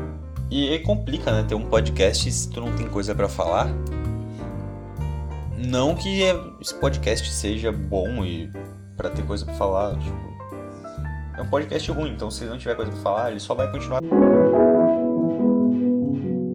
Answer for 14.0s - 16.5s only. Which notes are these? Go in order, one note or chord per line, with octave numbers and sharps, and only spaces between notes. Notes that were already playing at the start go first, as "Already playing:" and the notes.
Already playing: E3
G#3 B3 C#4 F#4
C#5
E3 F#4 B4
B3 E4 G#4
E3 E4
B3
E3
G#3 B3
B2
B3
C#3
F#3 B3